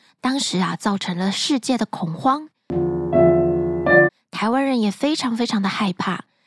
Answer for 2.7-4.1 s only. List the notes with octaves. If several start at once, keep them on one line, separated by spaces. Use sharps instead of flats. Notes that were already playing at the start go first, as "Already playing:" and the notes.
Already playing: E2 D3 F3
E2 D3 F3 E5
D3 F3 D5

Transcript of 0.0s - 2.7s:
当时啊造成了世界的恐慌，